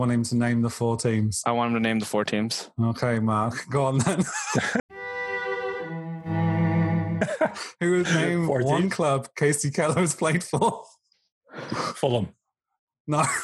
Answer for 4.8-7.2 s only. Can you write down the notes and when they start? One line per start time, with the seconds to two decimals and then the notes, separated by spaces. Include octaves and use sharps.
4.95 G4 B4
5.84 E3
6.24 G#2 E3